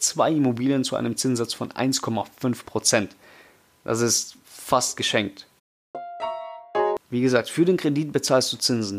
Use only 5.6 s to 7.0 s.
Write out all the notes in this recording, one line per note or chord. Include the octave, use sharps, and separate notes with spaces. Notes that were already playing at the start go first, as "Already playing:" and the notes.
F5
E5 A#5 C#6
G#3 F#4 G#4 C#5 A#5